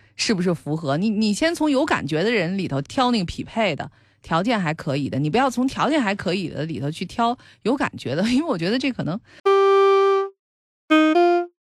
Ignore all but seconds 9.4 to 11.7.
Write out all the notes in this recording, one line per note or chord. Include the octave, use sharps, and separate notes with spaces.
G4
D#4
F4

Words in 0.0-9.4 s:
是不是符合你。你先从有感觉的人里头挑那个匹配的。条件还可以的，你不要从条件还可以的里头去挑有感觉的， 因为我觉得这可能